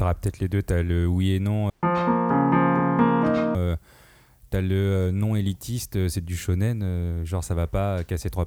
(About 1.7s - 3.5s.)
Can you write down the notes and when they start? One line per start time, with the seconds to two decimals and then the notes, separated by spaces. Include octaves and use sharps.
1.83 F3
2.07 A#3
2.30 C#3
2.52 F3
2.77 C#3
2.99 A#3
3.23 D#4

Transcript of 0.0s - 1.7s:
tu auras peut-être les deux. Tu as le oui et non.